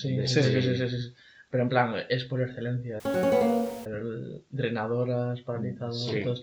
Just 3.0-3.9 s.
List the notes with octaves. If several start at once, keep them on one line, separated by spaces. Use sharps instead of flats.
C#4
F#3
C#4
B3
A#3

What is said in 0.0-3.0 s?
Sí, sí, sí, sí, sí, sí, sí. Pero en plan, es por excelencia.